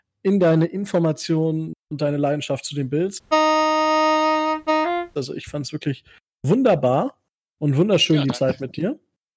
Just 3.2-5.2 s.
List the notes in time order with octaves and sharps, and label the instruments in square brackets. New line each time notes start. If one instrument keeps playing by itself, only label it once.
[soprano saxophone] D#4
D#4
F4